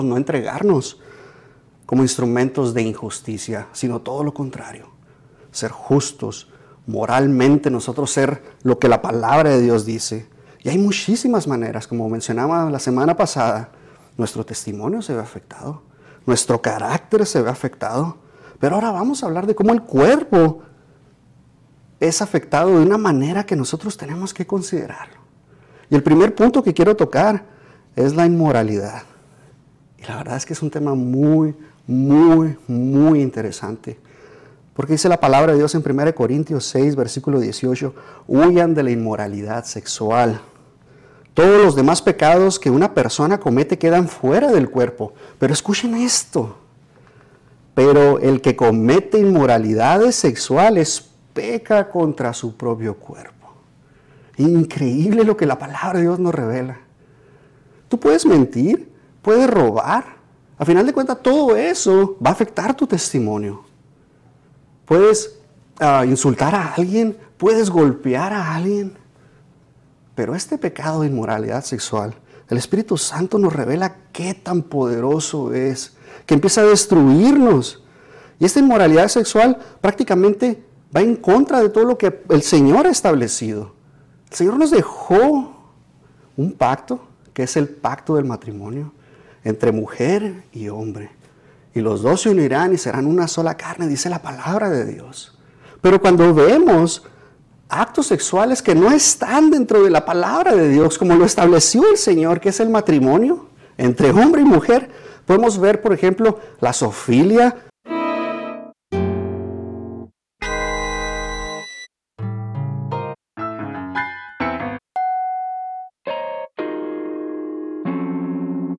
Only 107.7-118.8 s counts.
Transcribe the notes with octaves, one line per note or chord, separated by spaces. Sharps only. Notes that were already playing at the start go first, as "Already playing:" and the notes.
D3 A#3 C4 D4 E4 D#5
F#2 A#2 C#3 A3 G4
E1 D#3 G#3 G#4 B4 C5 B6
A2 G3
C#3
F4 G4 A#4 C5 D#5 A#5
A2 E5 E6
G#2 C#3
F#2
G#5 B5 F#6 G6 A6 C7
E2 C4 B4 E5 E6 C#7
G#1 B3
F#5
C5 C#5 D#5 A#5
D#4 F4 F#4 G#4 A#4 D#5
F3 F#3 C4 C#4 A4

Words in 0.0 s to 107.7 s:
no entregarnos como instrumentos de injusticia, sino todo lo contrario, ser justos, moralmente nosotros ser lo que la palabra de Dios dice. Y hay muchísimas maneras, como mencionaba la semana pasada, nuestro testimonio se ve afectado, nuestro carácter se ve afectado, pero ahora vamos a hablar de cómo el cuerpo es afectado de una manera que nosotros tenemos que considerarlo. Y el primer punto que quiero tocar es la inmoralidad. Y la verdad es que es un tema muy, muy, muy interesante. Porque dice la palabra de Dios en 1 Corintios 6, versículo 18, huyan de la inmoralidad sexual. Todos los demás pecados que una persona comete quedan fuera del cuerpo. Pero escuchen esto. Pero el que comete inmoralidades sexuales peca contra su propio cuerpo. Increíble lo que la palabra de Dios nos revela. Tú puedes mentir, puedes robar. A final de cuentas, todo eso va a afectar tu testimonio. Puedes ah, insultar a alguien, puedes golpear a alguien. Pero este pecado de inmoralidad sexual, el Espíritu Santo nos revela qué tan poderoso es, que empieza a destruirnos. Y esta inmoralidad sexual prácticamente va en contra de todo lo que el Señor ha establecido. El Señor nos dejó un pacto, que es el pacto del matrimonio, entre mujer y hombre. Y los dos se unirán y serán una sola carne, dice la palabra de Dios. Pero cuando vemos actos sexuales que no están dentro de la palabra de Dios, como lo estableció el Señor, que es el matrimonio entre hombre y mujer, podemos ver, por ejemplo, la sofilia,